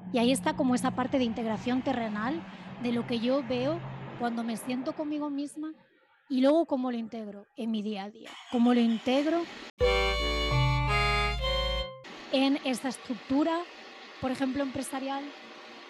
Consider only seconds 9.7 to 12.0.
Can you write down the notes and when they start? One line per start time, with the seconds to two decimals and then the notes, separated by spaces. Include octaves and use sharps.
9.81 A1 G3 B4 D5 C#6
10.18 D2
10.51 C3 D4
10.88 G#3 F5
11.40 F#3 C5 C6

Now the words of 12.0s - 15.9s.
en esta estructura, por ejemplo, empresarial.